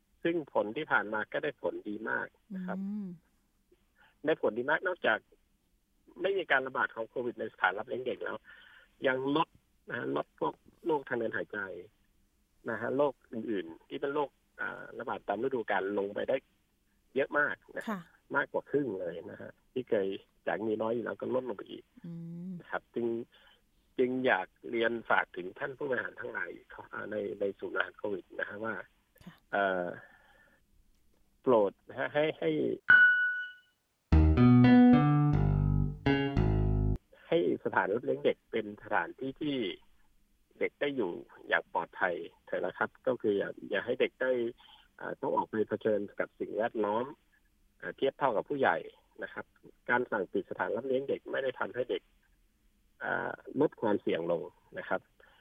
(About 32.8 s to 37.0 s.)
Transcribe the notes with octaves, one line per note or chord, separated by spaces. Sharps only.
F#6
D#2
B2
B3
D3
G1
C#3
G#1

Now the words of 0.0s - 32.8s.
ซึ่งผลที่ผ่านมาก็ได้ผลดีมากนะครับได้ผลดีมากนอกจากไม่มีการระบาดของโควิดในสถานรับเลี้ยงเด็กแล้วยังลดนะลดพวกโรคทางเดินหายใจนะฮะโรคอื่นๆ ที่เป็นโรคระบาดตามฤดูกาลลงไปได้เยอะมากนะมากกว่าครึ่งเลยนะฮะที่เคยจากมีน้อยอยู่แล้วก็ลดลงไปอีกนะครับ จึงจึงอยากเรียนฝากถึงท่านผู้บริหารทั้งหลายในในศูนย์อาหารโควิดนะฮะว่าเออโปรดนะฮะให้ให้